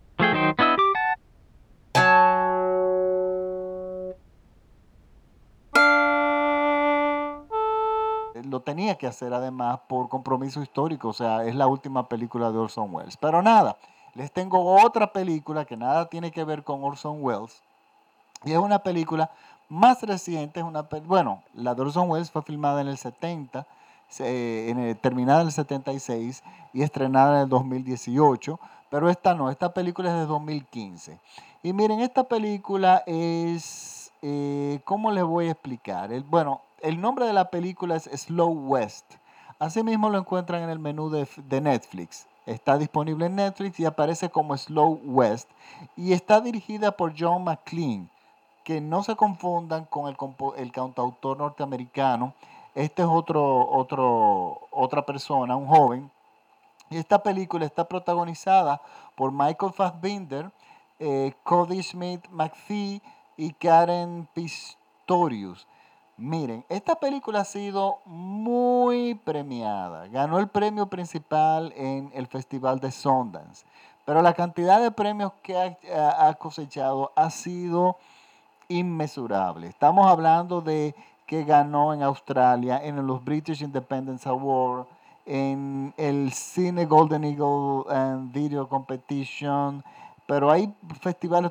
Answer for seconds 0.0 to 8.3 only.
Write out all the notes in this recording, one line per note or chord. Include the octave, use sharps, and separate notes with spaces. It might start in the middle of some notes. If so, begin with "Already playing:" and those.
F3 A3 G#4 G5
D#3 F#3 D#4 C5 G5
B3 D4 E4 D#5 E6
G4 D6
F#5 A5
F#3 C#5 G#5 A5
D4 F5
A4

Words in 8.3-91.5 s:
lo tenía que hacer además por compromiso histórico. O sea, es la última película de Orson Welles. Pero nada, les tengo otra película que nada tiene que ver con Orson Welles. Y es una película más reciente es una, bueno, la Orson Welles fue filmada en el 70, en terminada en el 76 y estrenada en el 2018, pero esta no, esta película es de 2015. Y miren, esta película es, eh, ¿cómo les voy a explicar? El, bueno, el nombre de la película es Slow West. Asimismo lo encuentran en el menú de, de Netflix. Está disponible en Netflix y aparece como Slow West. Y está dirigida por John McLean que no se confundan con el, el cantautor norteamericano. Este es otro, otro, otra persona, un joven. Y esta película está protagonizada por Michael Fassbinder, eh, Cody Smith McPhee y Karen Pistorius. Miren, esta película ha sido muy premiada. Ganó el premio principal en el Festival de Sundance. Pero la cantidad de premios que ha, ha cosechado ha sido inmesurable. Estamos hablando de que ganó en Australia, en los British Independence Award, en el Cine Golden Eagle and Video Competition, pero hay festivales